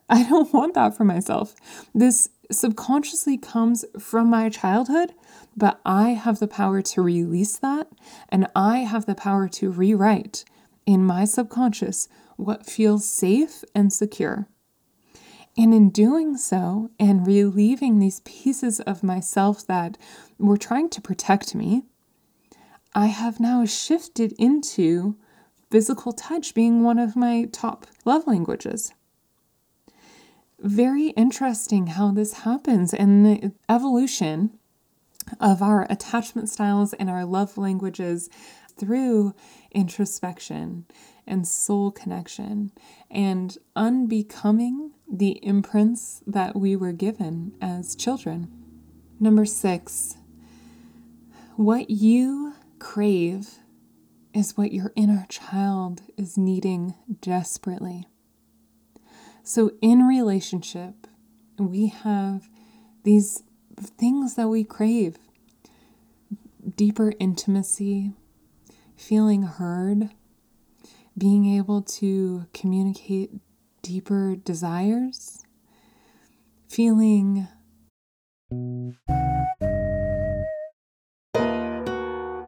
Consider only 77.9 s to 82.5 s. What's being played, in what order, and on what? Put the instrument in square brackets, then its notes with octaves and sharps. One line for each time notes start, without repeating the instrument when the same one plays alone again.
[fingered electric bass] B2
[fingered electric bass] C#2 C3 D#3 [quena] F#5
[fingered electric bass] F1 G2 [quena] D#5
[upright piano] D#2 A#4 [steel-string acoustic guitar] F4 B4 D#5
[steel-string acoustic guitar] F#4